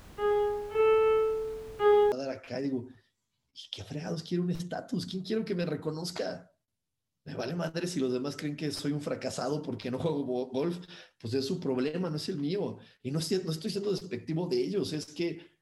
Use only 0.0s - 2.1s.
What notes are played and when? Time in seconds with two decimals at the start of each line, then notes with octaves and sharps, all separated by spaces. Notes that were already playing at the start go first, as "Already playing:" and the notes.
0.18 G#4
0.71 A4
1.80 G#4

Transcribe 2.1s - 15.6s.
a dar acá. Y digo, ¿y qué fregados quiero un estatus? ¿Quién quiero que me reconozca? Me vale madre si los demás creen que soy un fracasado porque no juego golf, pues es su problema, no es el mío. Y no no estoy siendo despectivo de ellos, es que